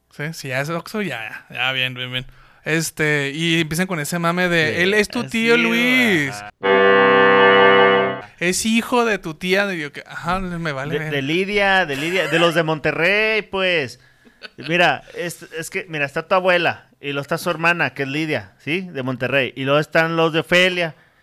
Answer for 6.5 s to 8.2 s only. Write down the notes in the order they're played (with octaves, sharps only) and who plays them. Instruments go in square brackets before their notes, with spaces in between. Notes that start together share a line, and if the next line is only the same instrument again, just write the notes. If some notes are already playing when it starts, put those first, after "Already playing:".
[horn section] G2 C3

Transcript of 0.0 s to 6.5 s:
Sí, si ya es Oxxo, ya, ya, bien, bien, bien. Este, y empiezan con ese mame de, Sí, él es tu tío Luis,